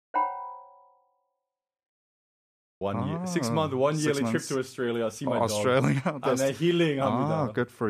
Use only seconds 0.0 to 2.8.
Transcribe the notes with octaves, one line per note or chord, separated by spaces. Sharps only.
C5 C#5 F#5 G5 A#5 B5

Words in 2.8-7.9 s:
one oh. year, ah. six month, one six yearly months. trip to Australia. See my oh, dog, Australia, and then healing. Oh, good for